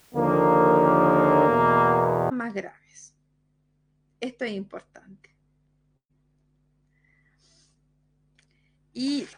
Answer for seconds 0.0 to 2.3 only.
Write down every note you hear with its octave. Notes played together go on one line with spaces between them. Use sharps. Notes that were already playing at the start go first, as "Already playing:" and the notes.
D#2 D3 F3 A#3
E2 B2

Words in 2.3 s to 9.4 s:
más graves. Esto es importante. Y